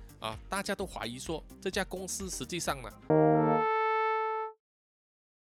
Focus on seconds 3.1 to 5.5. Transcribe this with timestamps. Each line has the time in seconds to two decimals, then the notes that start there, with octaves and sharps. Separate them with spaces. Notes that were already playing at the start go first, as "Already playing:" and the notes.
Already playing: D#2 D#3 A#3
3.32 A4